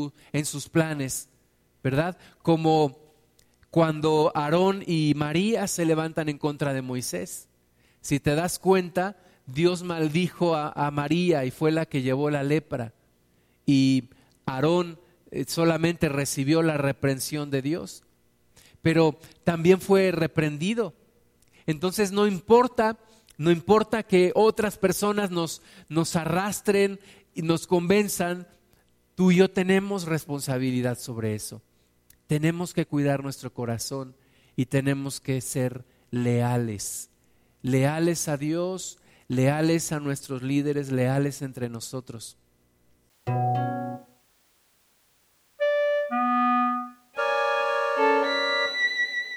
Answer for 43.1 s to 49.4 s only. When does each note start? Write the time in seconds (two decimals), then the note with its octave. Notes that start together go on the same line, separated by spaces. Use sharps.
43.27 B2
43.55 C#4
45.61 D5
46.11 B3
47.17 A#4 C#5 D5 G#5
47.96 C#4 A4
48.26 B6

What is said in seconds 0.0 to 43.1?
en sus planes, ¿verdad? Como cuando Aarón y María se levantan en contra de Moisés. Si te das cuenta, Dios maldijo a, María y fue la que llevó la lepra. Y Aarón eh, solamente recibió la reprensión de Dios, pero también fue reprendido. Entonces no importa, no importa que otras personas nos, nos arrastren y nos convenzan, tú y yo tenemos responsabilidad sobre eso. Tenemos que cuidar nuestro corazón y tenemos que ser leales, leales a Dios, leales a nuestros líderes, leales entre nosotros.